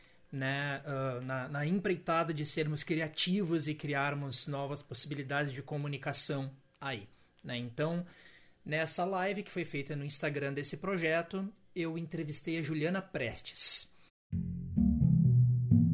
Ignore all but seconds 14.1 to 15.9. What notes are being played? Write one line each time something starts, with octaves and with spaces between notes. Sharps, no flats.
F1
D#1 C#2 G3 A#3
C3 E3 G#3
B2
G#2 E3 A#3 B3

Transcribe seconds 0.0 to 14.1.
né, uh, na, na empreitada de sermos criativos e criarmos novas possibilidades de comunicação aí. Né? Então, nessa live que foi feita no Instagram desse projeto, eu entrevistei a Juliana Prestes,